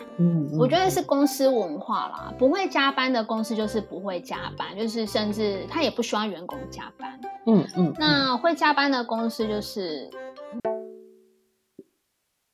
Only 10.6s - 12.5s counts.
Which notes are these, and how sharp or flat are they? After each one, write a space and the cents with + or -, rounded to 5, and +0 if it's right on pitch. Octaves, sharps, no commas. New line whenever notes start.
A3 +0 F#4 +30